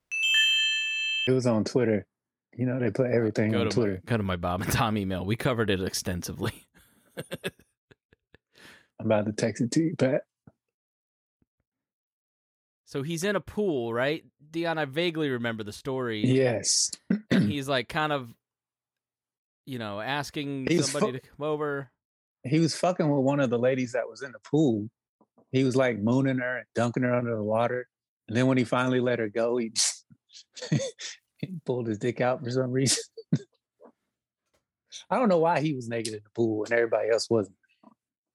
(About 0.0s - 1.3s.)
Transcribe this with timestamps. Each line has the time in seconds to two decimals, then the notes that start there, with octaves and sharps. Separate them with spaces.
0.12 E7
0.23 G7
0.34 A6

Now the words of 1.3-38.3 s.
It was on Twitter. You know, they put everything go on Twitter my, go to my Bob and Tom email. We covered it extensively. I'm about to text it to you, Pat. So he's in a pool, right? Dion, I vaguely remember the story. Yes. And he's like kind of, you know, asking He's somebody fu- to come over. He was fucking with one of the ladies that was in the pool. He was like mooning her and dunking her under the water. And then when he finally let her go, he, he pulled his dick out for some reason. I don't know why he was naked in the pool and everybody else wasn't.